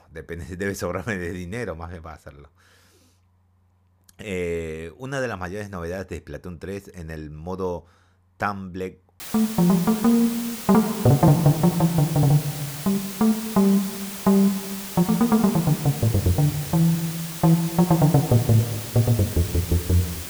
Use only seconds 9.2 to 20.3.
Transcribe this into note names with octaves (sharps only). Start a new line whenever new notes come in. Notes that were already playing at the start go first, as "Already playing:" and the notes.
A3
F3
G3
A3
A#3
G3
A3
A#2
C#3
E3
D3
D3
F3
E3
D3
D3
C#3
D3
G3
A3
G3
G3
F3
A3
A#3
A3
G3
E3
D3
C#3
A2
G2
F2
D3
E3
E3
F3
E3
D3
C#3
A#2
A2
A#2
A#2
G2
E2
E2
E2
F2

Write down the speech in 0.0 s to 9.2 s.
Depende debe sobrarme de dinero más bien para hacerlo. Eh, una de las mayores novedades de Splatoon 3 en el modo Tumblr